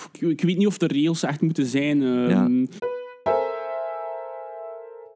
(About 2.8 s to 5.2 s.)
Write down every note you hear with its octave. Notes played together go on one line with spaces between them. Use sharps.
B4
A4 A#4 C5 E5 G#5